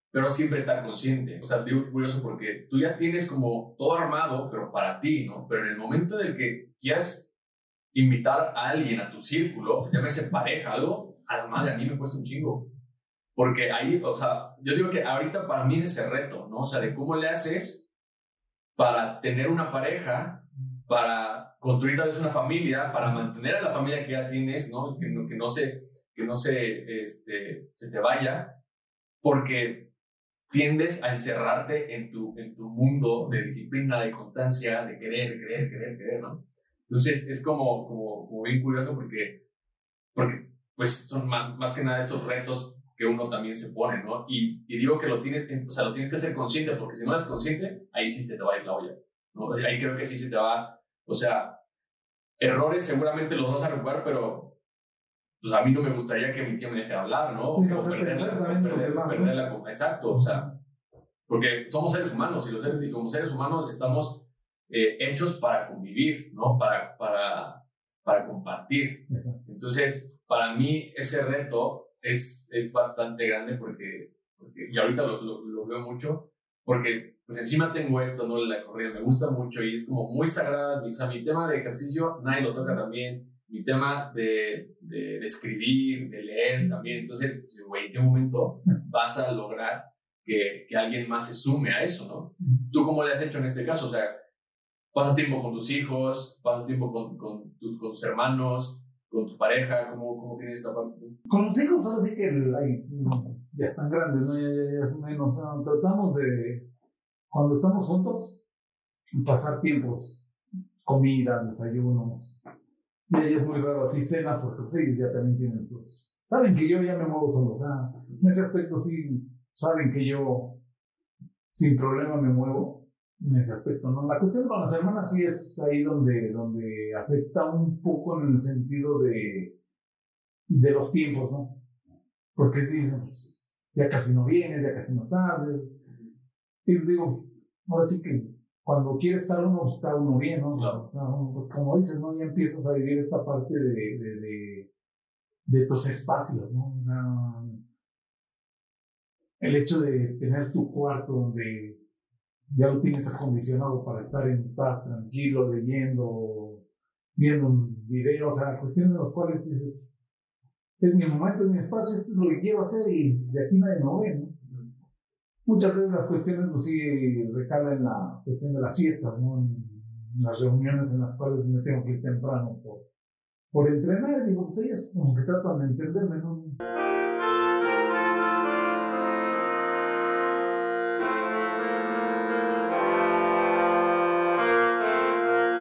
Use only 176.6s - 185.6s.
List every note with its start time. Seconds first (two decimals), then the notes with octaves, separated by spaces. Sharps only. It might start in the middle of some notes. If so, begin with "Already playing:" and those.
Already playing: A#2 F3
176.76 D#4 G4
177.19 F4 A4
177.61 A2 F3 G4 A#4
177.89 F4 A4
178.17 F4 A4
178.45 D4 F4
178.88 C4 D#4
179.31 A#2 F3
180.99 A2 F3 A3 C4
181.28 A3
181.56 A#3
181.83 A#3
182.27 A#3
182.68 G2 F3 A3
184.37 A#2 F3 A#3
184.81 A3 C4
185.22 A#3